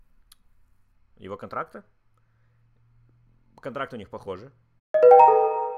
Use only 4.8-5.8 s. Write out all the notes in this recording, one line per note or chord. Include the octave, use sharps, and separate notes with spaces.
D#5
B4
G5
A#5
A4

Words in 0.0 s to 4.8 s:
его контракта. Контракт у них похожий.